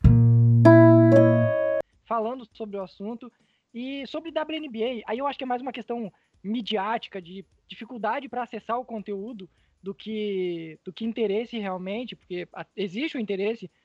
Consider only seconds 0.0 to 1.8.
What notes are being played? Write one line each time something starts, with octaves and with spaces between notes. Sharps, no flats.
A#2
E4
C#5 D#5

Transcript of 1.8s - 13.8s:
falando sobre o assunto. E sobre WNBA, aí eu acho que é mais uma questão midiática, de dificuldade para acessar o conteúdo do que, do que interesse realmente, porque existe o interesse,